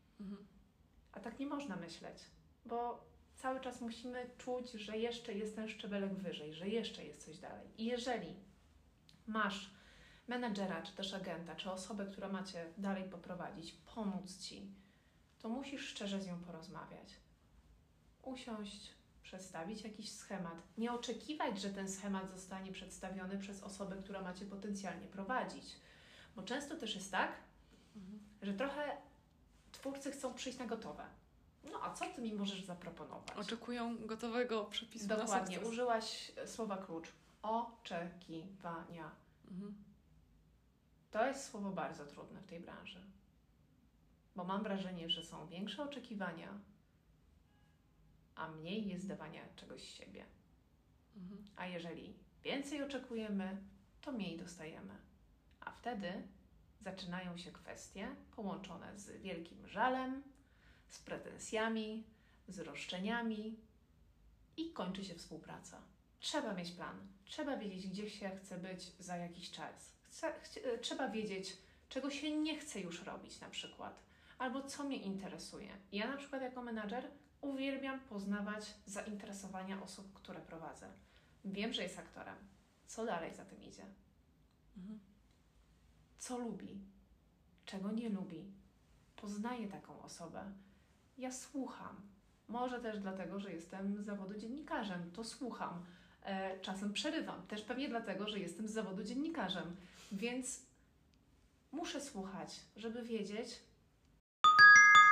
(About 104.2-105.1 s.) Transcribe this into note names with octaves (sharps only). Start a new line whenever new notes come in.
D#6
G#6
C7
D#6